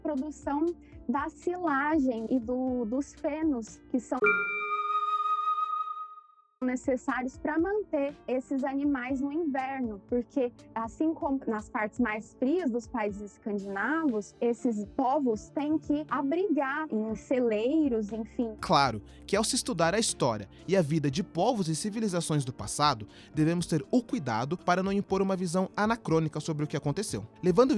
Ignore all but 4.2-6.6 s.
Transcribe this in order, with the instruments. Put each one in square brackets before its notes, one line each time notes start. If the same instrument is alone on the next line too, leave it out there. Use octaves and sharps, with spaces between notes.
[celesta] G#4 F6 D7 [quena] D#6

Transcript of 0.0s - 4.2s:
produção da silagem e do, dos fenos que são